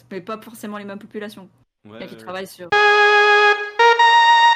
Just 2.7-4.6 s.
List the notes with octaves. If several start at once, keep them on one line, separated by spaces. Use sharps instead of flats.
G#4
A#4
A#5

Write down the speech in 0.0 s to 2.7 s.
Mais pas forcément les mêmes populations. Ouais, Il y a qui travaillent sur.